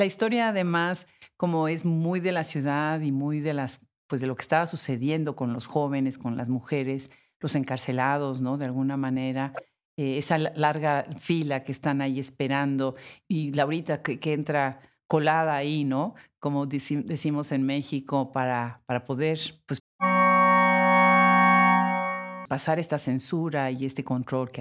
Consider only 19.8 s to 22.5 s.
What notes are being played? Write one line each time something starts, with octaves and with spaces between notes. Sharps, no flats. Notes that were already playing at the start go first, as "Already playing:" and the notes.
F#3 B3 G5 A#5 C#6